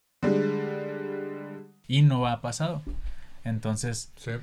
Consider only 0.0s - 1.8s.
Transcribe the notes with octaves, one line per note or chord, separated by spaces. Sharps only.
D3 G3 G#3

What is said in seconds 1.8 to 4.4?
Y no ha pasado. Entonces